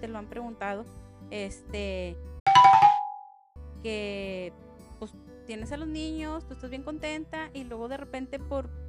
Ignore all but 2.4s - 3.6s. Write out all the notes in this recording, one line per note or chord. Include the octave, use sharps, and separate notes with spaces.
G5
B5
G5
A5
G#5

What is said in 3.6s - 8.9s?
que pues tienes a los niños, tú estás bien contenta y luego de repente por